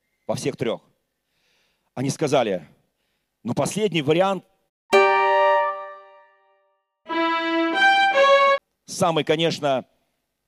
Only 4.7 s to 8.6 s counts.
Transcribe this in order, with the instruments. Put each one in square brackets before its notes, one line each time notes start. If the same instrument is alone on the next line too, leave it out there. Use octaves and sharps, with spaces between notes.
[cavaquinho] G4 [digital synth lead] D5 [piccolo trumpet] A#5
[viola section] E4
G5
C#5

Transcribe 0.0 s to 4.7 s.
во всех трех. Они сказали, ну последний вариант,